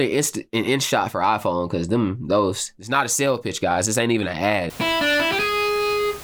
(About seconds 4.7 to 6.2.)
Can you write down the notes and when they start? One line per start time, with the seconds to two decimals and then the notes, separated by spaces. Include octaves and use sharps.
4.81 E4
5.01 D4
5.19 E4
5.32 G4
5.39 G#4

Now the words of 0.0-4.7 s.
Inst- and InShot for iPhone, cause them those it's not a sale pitch, guys. This ain't even an ad.